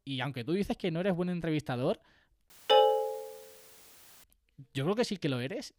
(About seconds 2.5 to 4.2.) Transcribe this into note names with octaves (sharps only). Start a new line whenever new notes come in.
A4 C5 D5 G#5